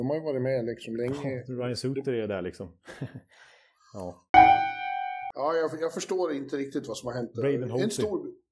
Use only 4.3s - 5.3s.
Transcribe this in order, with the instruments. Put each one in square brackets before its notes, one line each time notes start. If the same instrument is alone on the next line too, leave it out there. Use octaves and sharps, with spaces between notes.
[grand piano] F#5 G5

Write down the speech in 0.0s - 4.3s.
De har ju varit med liksom länge. Ryan Suter är där liksom. Ja.